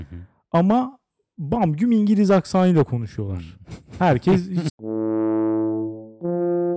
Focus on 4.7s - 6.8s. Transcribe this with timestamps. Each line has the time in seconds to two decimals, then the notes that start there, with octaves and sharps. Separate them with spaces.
4.82 A2
6.23 F3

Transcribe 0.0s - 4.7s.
hı. Ama bam güm İngiliz aksanıyla konuşuyorlar. Herkes